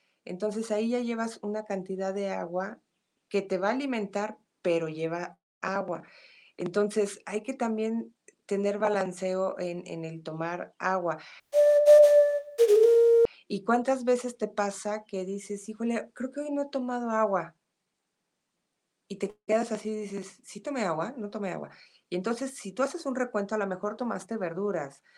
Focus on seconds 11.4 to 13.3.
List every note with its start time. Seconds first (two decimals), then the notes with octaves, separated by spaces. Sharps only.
11.54 D5
11.86 D5
12.03 D5
12.59 A#4
12.68 G#4
12.76 A4
12.84 A#4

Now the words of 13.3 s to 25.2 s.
¿Y cuántas veces te pasa que dices, híjole, creo que hoy no he tomado agua? y te quedas así y dices, ¿sí tomé agua? No tomé agua. Y entonces, si tú haces un recuento, a lo mejor tomaste verduras,